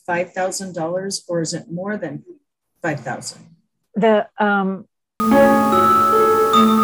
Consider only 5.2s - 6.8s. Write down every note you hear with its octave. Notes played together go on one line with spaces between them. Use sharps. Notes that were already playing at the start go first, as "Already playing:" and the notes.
Already playing: A3 D#6
C#4
F#4 E6
A4
A3 D#6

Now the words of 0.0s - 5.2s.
five thousand dollars, or is it more than five thousand? The um,